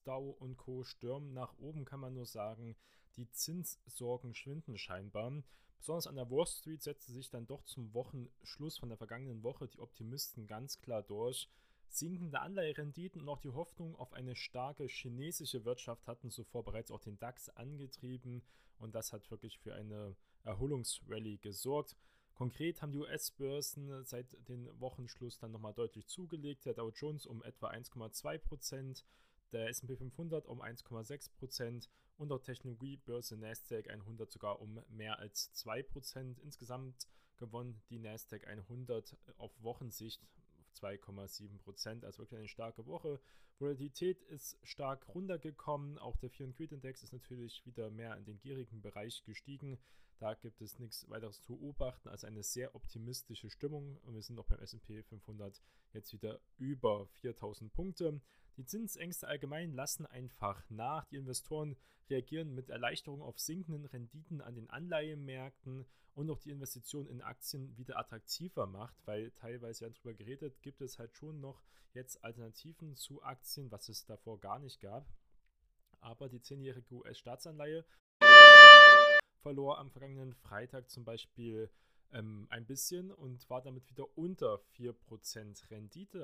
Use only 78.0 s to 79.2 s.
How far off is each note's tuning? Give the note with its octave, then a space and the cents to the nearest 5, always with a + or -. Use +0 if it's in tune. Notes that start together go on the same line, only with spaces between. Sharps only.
D5 +5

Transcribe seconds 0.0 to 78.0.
Dow und Co. stürmen nach oben, kann man nur sagen. Die Zinssorgen schwinden scheinbar. Besonders an der Wall Street setzte sich dann doch zum Wochenschluss von der vergangenen Woche die Optimisten ganz klar durch. Sinkende Anleiherenditen und auch die Hoffnung auf eine starke chinesische Wirtschaft hatten zuvor bereits auch den DAX angetrieben und das hat wirklich für eine Erholungsrallye gesorgt. Konkret haben die US-Börsen seit dem Wochenschluss dann nochmal deutlich zugelegt. Der Dow Jones um etwa 1,2 Prozent, der S&P 500 um 1,6 Prozent und auch Technologiebörse Nasdaq 100 sogar um mehr als 2 Prozent. Insgesamt gewonnen die Nasdaq 100 auf Wochensicht 2,7 Prozent. Also wirklich eine starke Woche. Volatilität ist stark runtergekommen. Auch der Fear Creed Index ist natürlich wieder mehr in den gierigen Bereich gestiegen. Da gibt es nichts weiteres zu beobachten als eine sehr optimistische Stimmung. Und wir sind noch beim SP 500 jetzt wieder über 4000 Punkte. Die Zinsängste allgemein lassen einfach nach. Die Investoren reagieren mit Erleichterung auf sinkenden Renditen an den Anleihemärkten und auch die Investition in Aktien wieder attraktiver macht, weil teilweise ja darüber geredet, gibt es halt schon noch jetzt Alternativen zu Aktien, was es davor gar nicht gab. Aber die zehnjährige US-Staatsanleihe